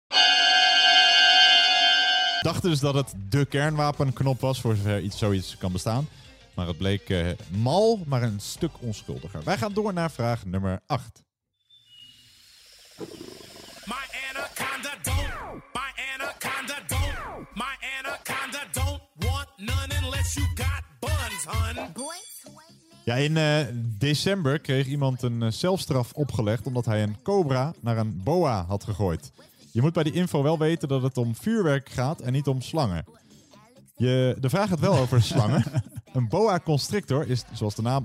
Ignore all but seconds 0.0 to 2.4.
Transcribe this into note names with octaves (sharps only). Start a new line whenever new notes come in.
F5 F#5 G#5 F#6 G6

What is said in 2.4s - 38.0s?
dachten dus dat het de kernwapenknop was, voor zover iets, zoiets kan bestaan. Maar het bleek eh, mal, maar een stuk onschuldiger. Wij gaan door naar vraag nummer 8. My anaconda don't. My anaconda don't. My anaconda don't want none unless you got buns, hun. Ja, in eh, december kreeg iemand een eh, celstraf opgelegd omdat hij een cobra naar een boa had gegooid. Je moet bij die info wel weten dat het om vuurwerk gaat en niet om slangen. Je, de vraag gaat wel over slangen. Een boa constrictor is, zoals de naam